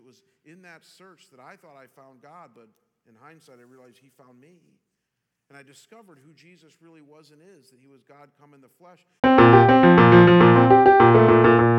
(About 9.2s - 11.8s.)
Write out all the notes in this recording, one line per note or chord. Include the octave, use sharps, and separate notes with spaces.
C4
A#2
G4
C4
F3
A#2
F3
F3
A#2
C4
G4
G4
A#2
A3
A#2
A#2
A#2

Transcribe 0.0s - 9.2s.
It was in that search that I thought I found God, but in hindsight, I realized He found me. And I discovered who Jesus really was and is, that he was God come in the flesh.